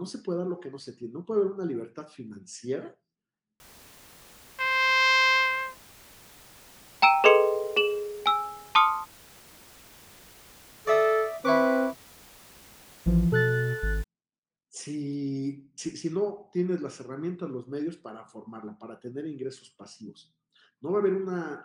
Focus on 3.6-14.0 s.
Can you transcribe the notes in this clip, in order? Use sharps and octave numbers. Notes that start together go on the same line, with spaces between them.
C5
G5 A#5 E6 D7 D#7
G#4 A4 B4 D#5 C6 C#7
G#4 E7 F#7
G#5 E6
A5 C6 D6 D#6 F6 C#7
A4 D5 E5 D#6
C4 E4 B4 C#6 D6
A1 E3 F3
B2 A4 F#6 A6
G#1